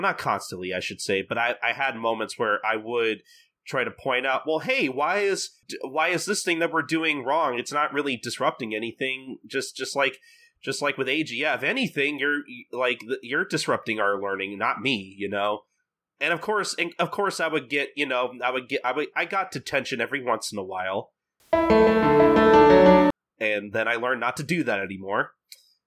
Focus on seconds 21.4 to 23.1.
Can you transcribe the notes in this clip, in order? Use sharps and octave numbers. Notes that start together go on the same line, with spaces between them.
E4
A3
A3
D3
E4
A3
D4
F#3
D4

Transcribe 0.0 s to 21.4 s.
well, not constantly, I should say, but I, I had moments where I would try to point out, well, hey, why is why is this thing that we're doing wrong? It's not really disrupting anything. Just just like just like with AGF, anything you're like you're disrupting our learning, not me. You know. And of course, and of course, I would get, you know, I would get, I would, I got detention every once in a while